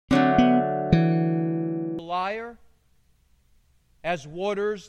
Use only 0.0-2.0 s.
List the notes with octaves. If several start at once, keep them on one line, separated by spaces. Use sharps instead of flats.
D3 F#3 A3 C4
B3
E3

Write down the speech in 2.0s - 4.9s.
liar, as waters